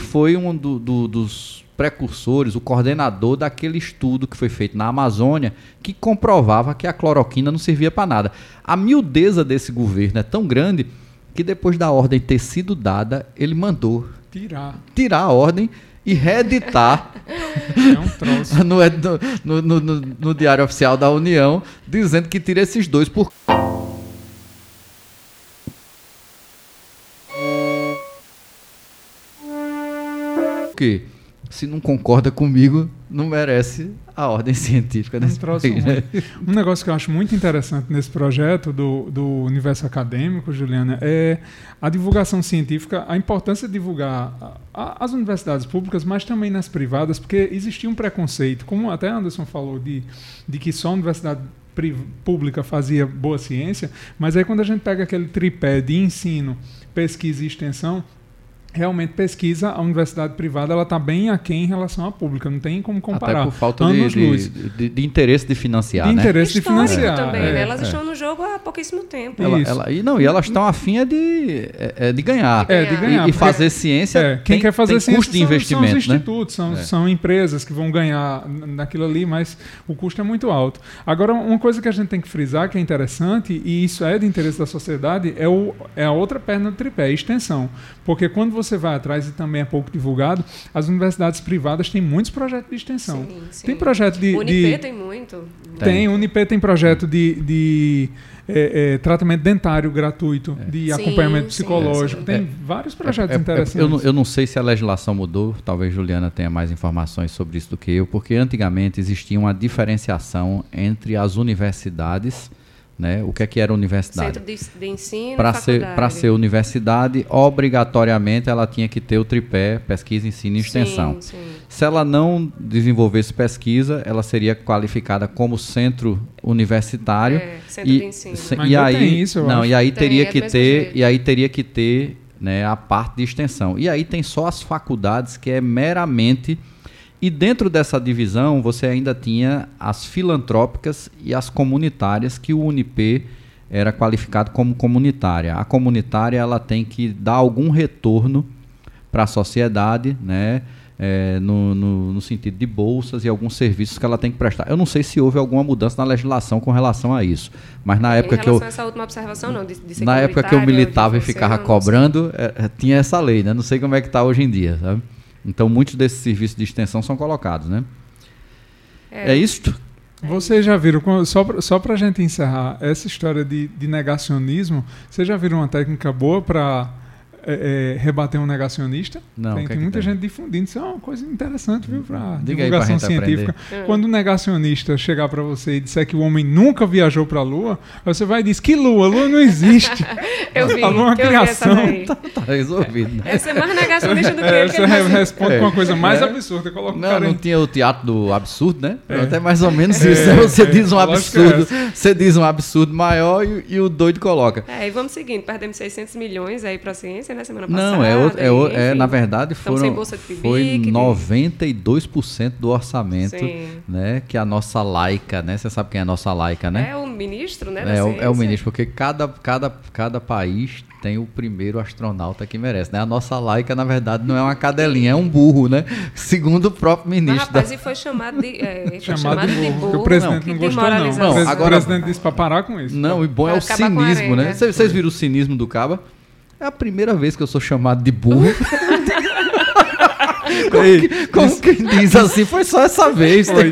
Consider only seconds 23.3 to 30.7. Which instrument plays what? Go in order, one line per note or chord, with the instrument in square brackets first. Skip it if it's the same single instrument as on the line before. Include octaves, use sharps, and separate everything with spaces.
[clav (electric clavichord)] F2 A2 G5 A#5
[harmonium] D3 [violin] C#5 C#6
[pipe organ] D4
[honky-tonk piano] E4 C#5 D#5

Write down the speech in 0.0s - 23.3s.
foi um do, do, dos precursores, o coordenador daquele estudo que foi feito na Amazônia, que comprovava que a cloroquina não servia para nada. A miudeza desse governo é tão grande que depois da ordem ter sido dada, ele mandou Tirar. tirar a ordem e reeditar É um no, no, no- no Diário Oficial da União, dizendo que tira esses dois. Por